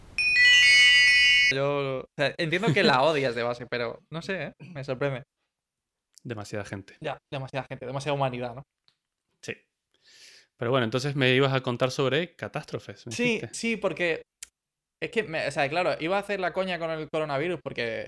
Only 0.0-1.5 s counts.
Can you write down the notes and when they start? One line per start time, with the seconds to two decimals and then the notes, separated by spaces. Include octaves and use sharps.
0.18 D#7
0.36 B6
0.45 F#7
0.53 F7
0.63 C#7
0.71 D#7
0.89 C#7
1.07 D#7
1.25 F7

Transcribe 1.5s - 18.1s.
Yo o sea, entiendo que la odias de base, pero no sé, ¿eh? Me sorprende. Demasiada gente. Ya, demasiada gente, demasiada humanidad, ¿no? Sí. Pero bueno, entonces me ibas a contar sobre catástrofes. Sí, dijiste. sí, porque es que, me- o sea, claro, iba a hacer la coña con el coronavirus porque